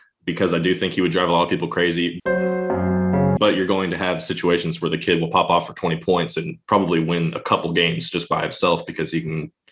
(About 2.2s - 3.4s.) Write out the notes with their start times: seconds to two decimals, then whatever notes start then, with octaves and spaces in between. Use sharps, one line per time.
2.25 F#3 C5
2.70 F#2
3.13 C#3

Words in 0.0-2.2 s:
because I do think he would drive a lot of people crazy.